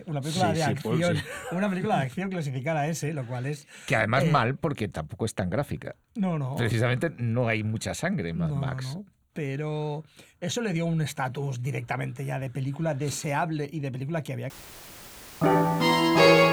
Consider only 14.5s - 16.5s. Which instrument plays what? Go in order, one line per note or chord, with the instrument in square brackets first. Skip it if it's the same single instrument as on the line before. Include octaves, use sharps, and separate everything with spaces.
[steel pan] E3 D4 G4
[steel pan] B3 [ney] E4 [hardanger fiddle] A#5 C6
[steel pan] E3 G4 A#4 [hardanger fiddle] G#4 C#5